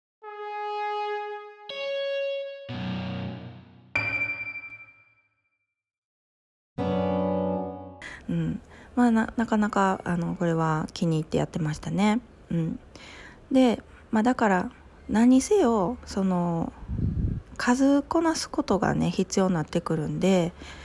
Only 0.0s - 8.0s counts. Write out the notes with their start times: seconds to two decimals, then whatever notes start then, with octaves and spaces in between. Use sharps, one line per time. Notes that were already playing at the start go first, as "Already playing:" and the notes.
0.23 G#4
1.70 C#5
2.69 F#2 B2
3.96 D7
6.78 F#2 B3 C#4 D4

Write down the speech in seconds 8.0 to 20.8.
うん。まあなかなかあのこれは気に入ってやってましたね。うん、で、まあ、だから何せよその数こなすことがね必要になってくるんで